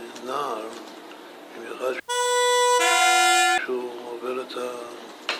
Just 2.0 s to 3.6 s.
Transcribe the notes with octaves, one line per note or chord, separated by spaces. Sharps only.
B4
F4 F#5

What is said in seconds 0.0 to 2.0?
נער, במיוחד